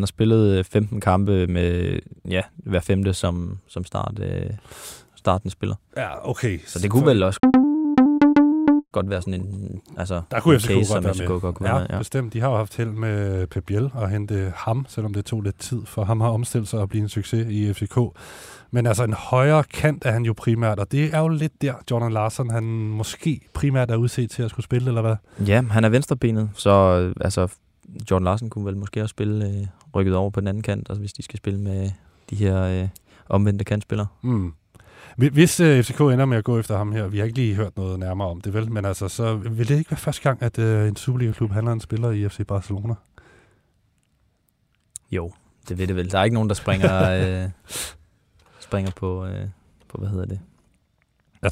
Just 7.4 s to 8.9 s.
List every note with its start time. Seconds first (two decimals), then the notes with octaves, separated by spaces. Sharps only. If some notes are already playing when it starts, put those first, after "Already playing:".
7.43 C4
7.54 C4
7.63 D4
7.74 D#4
7.85 D4
7.98 C4
8.06 D4
8.21 D4
8.36 D4
8.52 D#4
8.68 D4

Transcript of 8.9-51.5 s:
godt være sådan en, altså, der kunne en FCK case, godt FCK godt kunne ja, være, ja, bestemt. De har jo haft held med Pep Biel og hente ham, selvom det tog lidt tid, for ham har omstillet sig og blive en succes i FCK. Men altså en højere kant er han jo primært, og det er jo lidt der, Jordan Larsen, han måske primært er udset til at skulle spille, eller hvad? Ja, han er venstrebenet, så altså Jordan Larsen kunne vel måske også spille øh, rykket over på den anden kant, altså hvis de skal spille med de her øh, omvendte kantspillere. Mm. Hvis øh, FCK ender med at gå efter ham her, vi har ikke lige hørt noget nærmere om det, vel? Men altså, så vil det ikke være første gang, at øh, en Superliga-klub handler en spiller i FC Barcelona? Jo, det ved det vel. Der er ikke nogen, der springer, øh, springer på, øh, på, hvad hedder det? Jeg